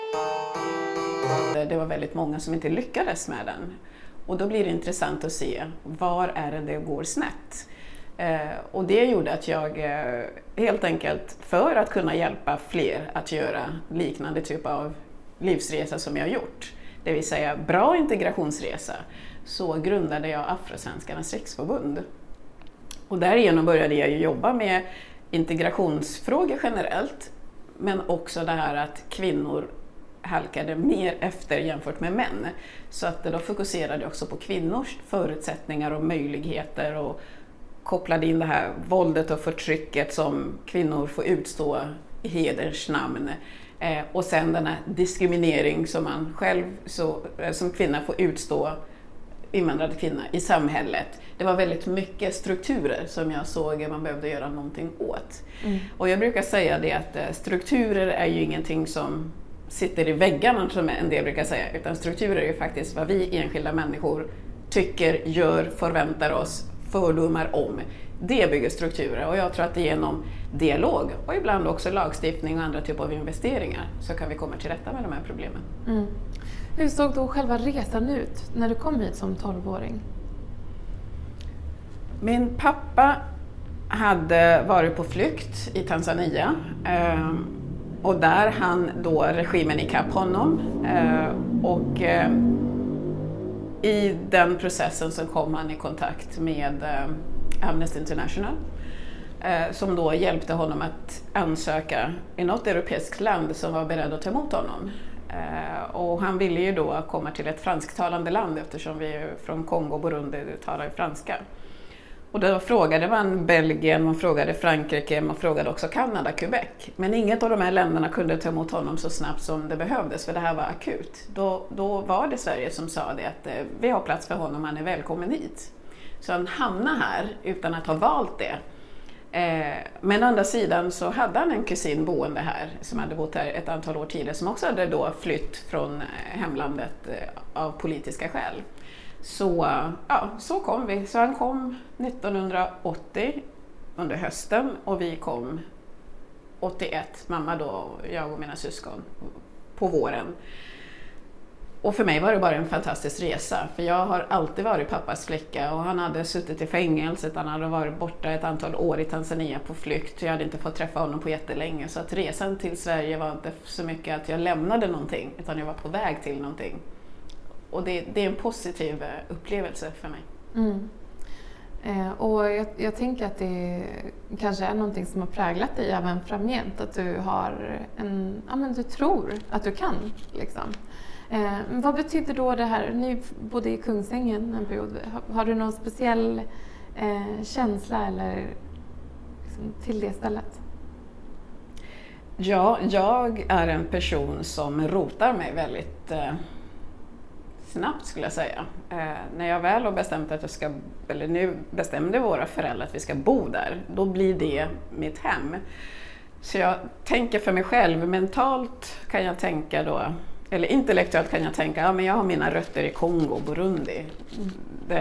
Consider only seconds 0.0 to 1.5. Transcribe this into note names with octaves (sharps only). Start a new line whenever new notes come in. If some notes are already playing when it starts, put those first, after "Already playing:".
Already playing: A4
D#3
E3 G4
E3
C3
D#3
E3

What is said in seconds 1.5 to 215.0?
eh, det var väldigt många som inte lyckades med den. Och då blir det intressant att se var är det det går snett? Eh, och det gjorde att jag helt enkelt, för att kunna hjälpa fler att göra liknande typ av livsresa som jag gjort, det vill säga bra integrationsresa, så grundade jag Afrosvenskarnas riksförbund. Och därigenom började jag jobba med integrationsfrågor generellt, men också det här att kvinnor halkade mer efter jämfört med män. Så att då fokuserade jag också på kvinnors förutsättningar och möjligheter och kopplade in det här våldet och förtrycket som kvinnor får utstå i hederns namn. Eh, och sen den här diskriminering som man själv så, eh, som kvinna får utstå, invandrad kvinna, i samhället. Det var väldigt mycket strukturer som jag såg att man behövde göra någonting åt. Mm. Och jag brukar säga det att eh, strukturer är ju ingenting som sitter i väggarna som en del brukar säga, utan strukturer är ju faktiskt vad vi enskilda människor tycker, gör, förväntar oss, fördomar om det bygger strukturer och jag tror att genom dialog och ibland också lagstiftning och andra typer av investeringar så kan vi komma till rätta med de här problemen. Mm. Hur såg då själva resan ut när du kom hit som 12-åring? Min pappa hade varit på flykt i Tanzania ehm, och där hann då regimen ikapp honom ehm, och ehm, i den processen så kom han i kontakt med Amnesty International eh, som då hjälpte honom att ansöka i något europeiskt land som var beredd att ta emot honom. Eh, och han ville ju då komma till ett fransktalande land eftersom vi är från Kongo och Burundi talar franska. Och då frågade man Belgien, man frågade Frankrike, man frågade också Kanada, Quebec. Men inget av de här länderna kunde ta emot honom så snabbt som det behövdes, för det här var akut. Då, då var det Sverige som sa det att eh, vi har plats för honom, han är välkommen hit. Så han hamnade här utan att ha valt det. Eh, men å andra sidan så hade han en kusin boende här som hade bott här ett antal år tidigare som också hade då flytt från eh, hemlandet eh, av politiska skäl. Så, ja, så kom vi. Så han kom 1980 under hösten och vi kom 81, mamma då, jag och mina syskon, på våren. Och för mig var det bara en fantastisk resa, för jag har alltid varit pappas flicka och han hade suttit i fängelset, han hade varit borta ett antal år i Tanzania på flykt, jag hade inte fått träffa honom på jättelänge, så att resan till Sverige var inte så mycket att jag lämnade någonting, utan jag var på väg till någonting. Och det, det är en positiv eh, upplevelse för mig. Mm. Eh, och jag, jag, tänker att det kanske är någonting som har präglat dig även framgent, att du har en, ja men du tror att du kan. Liksom. Eh, vad betyder då det här, ni bodde i Kungsängen en period, har, har du någon speciell eh, känsla eller liksom, till det stället? Ja, jag är en person som rotar mig väldigt eh, snabbt skulle jag säga. Eh, när jag väl har bestämt att jag ska, eller nu bestämde våra föräldrar att vi ska bo där, då blir det mitt hem. Så jag tänker för mig själv, mentalt kan jag tänka då, eller intellektuellt kan jag tänka, ja men jag har mina rötter i Kongo, Burundi. Där